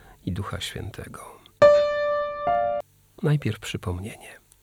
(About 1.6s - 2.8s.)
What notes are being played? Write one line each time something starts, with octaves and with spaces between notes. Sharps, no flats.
D5
F5